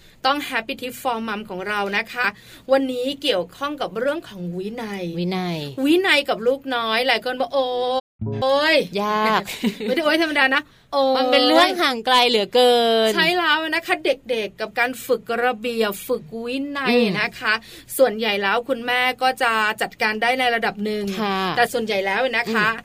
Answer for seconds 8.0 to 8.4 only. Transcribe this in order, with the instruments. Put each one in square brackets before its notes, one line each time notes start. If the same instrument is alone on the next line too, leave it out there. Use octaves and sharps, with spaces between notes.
[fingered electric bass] A2 [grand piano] C#3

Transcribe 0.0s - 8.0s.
ต้อง Happy Tip for Mom ของเรานะคะ วันนี้เกี่ยวข้องกับเรื่องของวินัย วินัย วินัยกับลูกน้อย หลายคนบอกโอ้